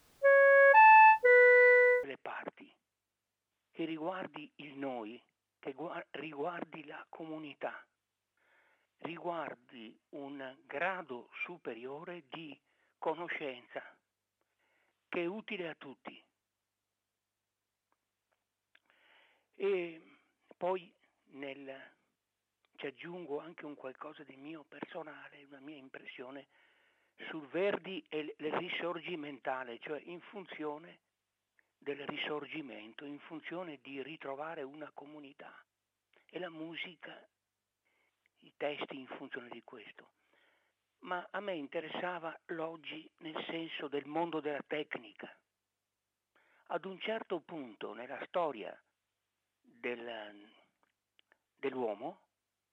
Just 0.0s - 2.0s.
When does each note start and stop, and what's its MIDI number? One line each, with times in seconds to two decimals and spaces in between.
0.23 0.69 73
0.74 1.11 81
1.24 2.01 71